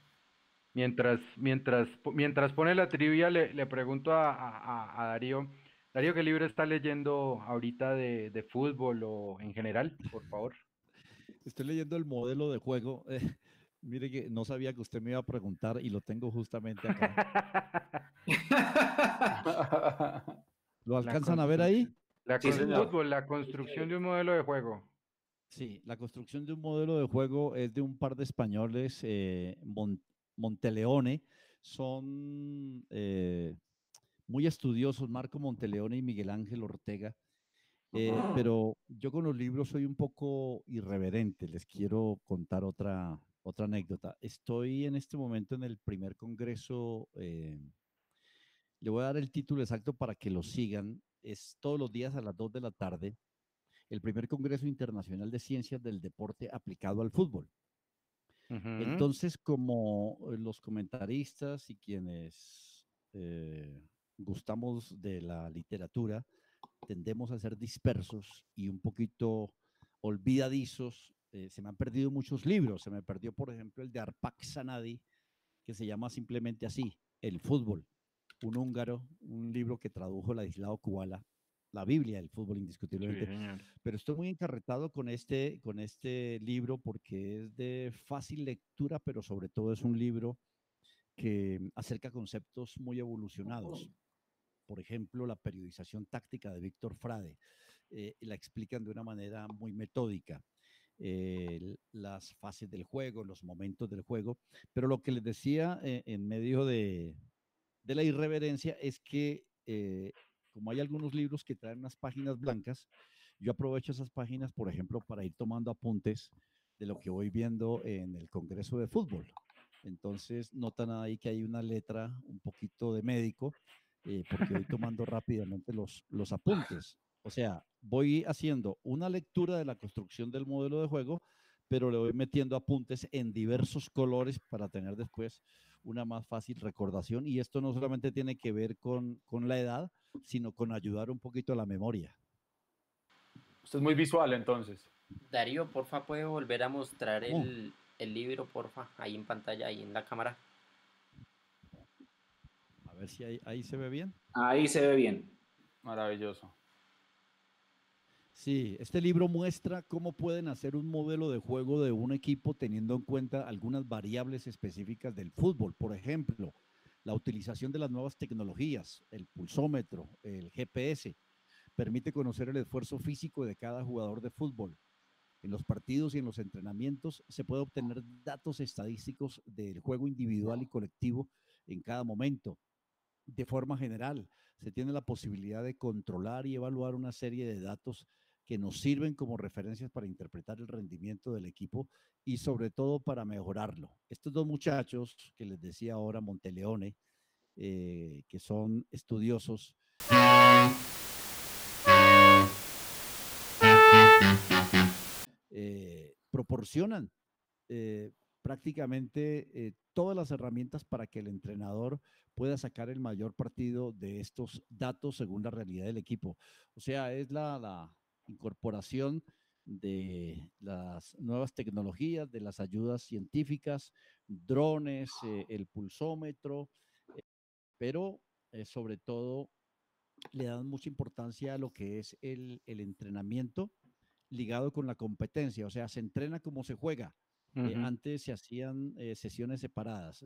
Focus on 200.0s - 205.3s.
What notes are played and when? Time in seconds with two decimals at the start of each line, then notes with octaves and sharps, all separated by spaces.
200.11 B2 C#5
201.87 G2 C#5
203.63 A2 A4
203.93 A2
204.21 G2
204.51 F#2
204.74 F#2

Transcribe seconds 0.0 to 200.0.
mientras, mientras, mientras pone la trivia, le, le pregunto a, a, Darío. Darío, ¿qué libro está leyendo ahorita de, de, fútbol o en general, por favor? Estoy leyendo el modelo de juego, eh, Mire que no sabía que usted me iba a preguntar y lo tengo justamente acá. ¿Lo alcanzan a ver ahí? La, fútbol, la construcción de un modelo de juego. Sí, la construcción de un modelo de juego es de un par de españoles, eh, Monteleone, son eh, muy estudiosos, Marco Monteleone y Miguel Ángel Ortega, eh, pero yo con los libros soy un poco irreverente, les quiero contar otra, otra anécdota. Estoy en este momento en el primer congreso, le voy a dar el título exacto para que lo sigan, es todos los días a las 2 de la tarde, el primer Congreso Internacional de Ciencias del Deporte aplicado al fútbol. Entonces, como los comentaristas y quienes eh, gustamos de la literatura, tendemos a ser dispersos y un poquito olvidadizos. Eh, se me han perdido muchos libros. Se me perdió, por ejemplo, el de Arpak Sanadi, que se llama simplemente así, El fútbol un húngaro, un libro que tradujo Ladislao Kubala, la Biblia del fútbol indiscutiblemente. Pero estoy muy encarretado con este, con este libro porque es de fácil lectura, pero sobre todo es un libro que acerca conceptos muy evolucionados. Por ejemplo, la periodización táctica de Víctor Frade. Eh, la explican de una manera muy metódica. las fases del juego, los momentos del juego. Pero lo que les decía eh, en medio de, de la irreverencia es que eh, como hay algunos libros que traen unas páginas blancas, yo aprovecho esas páginas, por ejemplo, para ir tomando apuntes de lo que voy viendo en el Congreso de Fútbol. Entonces, notan ahí que hay una letra un poquito de médico, eh, porque voy tomando rápidamente los, los apuntes. O sea, voy haciendo una lectura de la construcción del modelo de juego, pero le voy metiendo apuntes en diversos colores para tener después una más fácil recordación. Y esto no solamente tiene que ver con, la edad, sino con ayudar un poquito a la memoria. Usted es muy visual entonces. Darío, porfa, puede volver a mostrar el, el libro, porfa, ahí en pantalla, ahí en la cámara. A ver si ahí, ahí se ve bien. Ahí se ve bien. Maravilloso. Sí, este libro muestra cómo pueden hacer un modelo de juego de un equipo teniendo en cuenta algunas variables específicas del fútbol. Por ejemplo, la utilización de las nuevas tecnologías, el pulsómetro, el GPS, permite conocer el esfuerzo físico de cada jugador de fútbol. En los partidos y en los entrenamientos se puede obtener datos estadísticos del juego individual y colectivo en cada momento. De forma general, se tiene la posibilidad de controlar y evaluar una serie de datos que nos sirven como referencias para interpretar el rendimiento del equipo y sobre todo para mejorarlo. Estos dos muchachos que les decía ahora, Monteleone, eh, que son estudiosos,